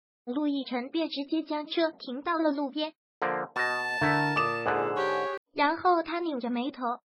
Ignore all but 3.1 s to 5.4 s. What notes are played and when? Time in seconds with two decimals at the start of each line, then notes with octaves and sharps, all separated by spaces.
3.22 D3 F3 A#3
3.56 B2 D#5 A5
4.01 D3 A3 E4 A#4
4.36 A#2 D6 D#6 E7
4.66 G#2 D3 G#4 F#6
4.97 G4 C#5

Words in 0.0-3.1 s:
陆亦辰便直接将车停到了路边，